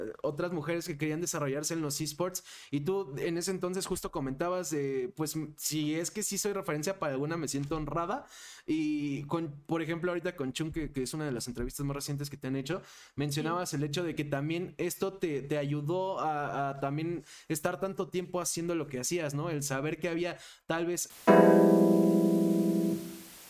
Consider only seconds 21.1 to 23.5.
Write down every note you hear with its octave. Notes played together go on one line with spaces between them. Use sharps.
F3 G3 G#3 B3 E4